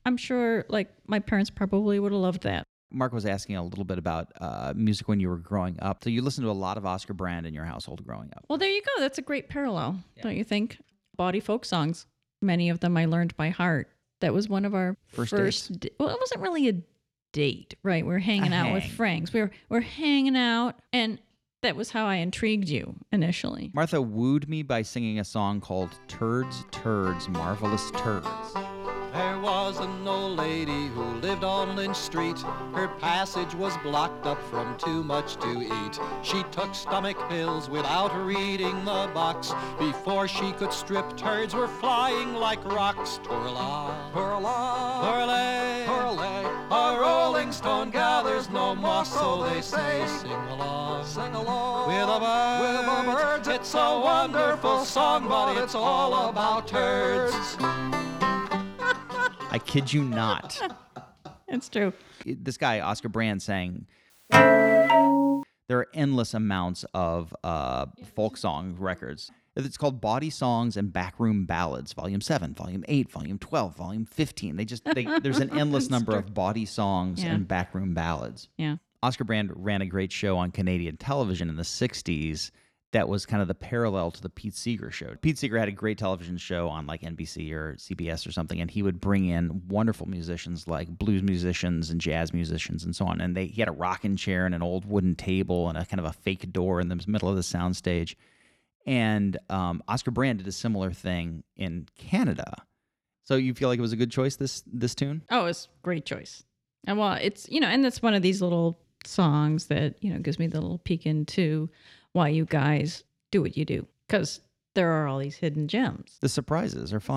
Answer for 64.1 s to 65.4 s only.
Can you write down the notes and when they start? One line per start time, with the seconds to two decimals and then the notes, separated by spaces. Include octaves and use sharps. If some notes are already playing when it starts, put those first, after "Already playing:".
64.32 C#3 A3 C4 D4 E5
64.90 C#4 A#5